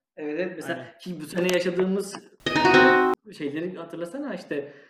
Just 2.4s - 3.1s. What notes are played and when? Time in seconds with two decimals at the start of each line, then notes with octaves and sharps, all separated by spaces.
2.46 D#5
2.56 D#4
2.65 F#4
2.74 C4